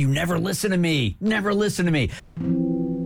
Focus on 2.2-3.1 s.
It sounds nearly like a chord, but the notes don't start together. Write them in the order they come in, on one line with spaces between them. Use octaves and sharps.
E3 C4 F3